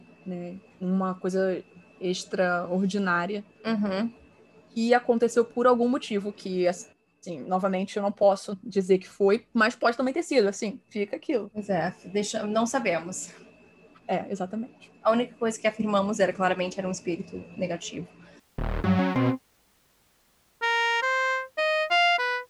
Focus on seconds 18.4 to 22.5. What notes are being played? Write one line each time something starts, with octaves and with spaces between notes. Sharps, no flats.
D#1
G2 F#3
C#4
B2 C4
A#4
C5
D#5
F5
B4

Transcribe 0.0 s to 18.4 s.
é. né? Uma coisa extraordinária uhum. que aconteceu por algum motivo que assim, novamente eu não posso dizer que foi, mas pode também ter sido, assim, fica aquilo. Pois é, deixa, não sabemos. É, exatamente. A única coisa que afirmamos era claramente era um espírito negativo.